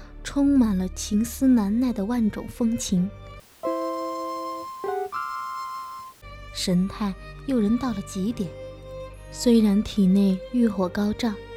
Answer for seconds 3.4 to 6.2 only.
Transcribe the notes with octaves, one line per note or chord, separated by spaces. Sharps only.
E4 C5 E5 C6
G4 G#4 F#5
C6 D6 E6 F6